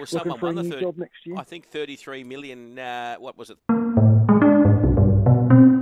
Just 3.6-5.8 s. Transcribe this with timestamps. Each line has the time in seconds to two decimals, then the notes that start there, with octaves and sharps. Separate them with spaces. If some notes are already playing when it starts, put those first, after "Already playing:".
3.69 A#3
3.97 A2
4.29 G#3
4.42 D4
4.65 G#2
4.84 B1
4.97 G2
5.26 B2
5.50 C4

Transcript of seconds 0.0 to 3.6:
looking someone for a won the new third. job next year. I think 33 million. Uh, what was it?